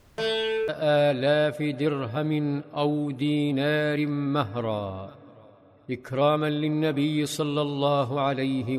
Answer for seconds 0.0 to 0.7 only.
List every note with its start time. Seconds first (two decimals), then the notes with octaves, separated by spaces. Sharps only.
0.18 A3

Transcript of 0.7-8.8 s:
آلاف درهم أو دينار مهرا إكراما للنبي صلى الله عليه